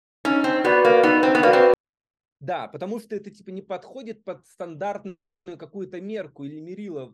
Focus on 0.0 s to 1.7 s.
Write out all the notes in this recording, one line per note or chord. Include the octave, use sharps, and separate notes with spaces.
C#4 D#4
C4
B3 F#4 B4 D5
A#3
B3 D#4
C4
B3
A#3 F#4 B4 D5
C4